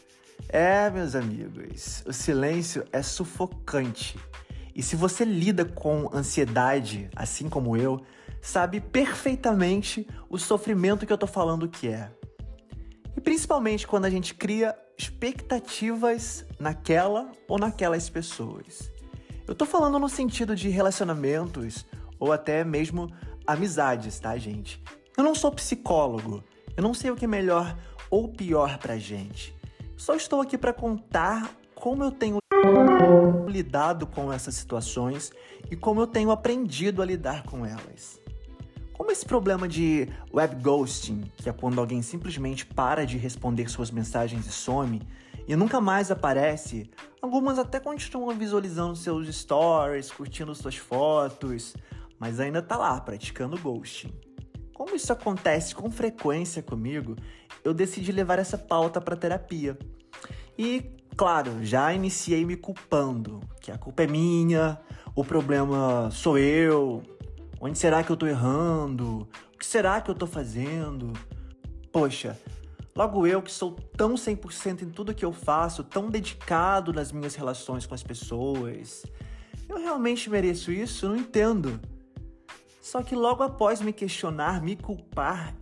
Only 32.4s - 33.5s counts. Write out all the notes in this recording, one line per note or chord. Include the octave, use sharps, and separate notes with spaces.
G4
G3
C4
F#4
F3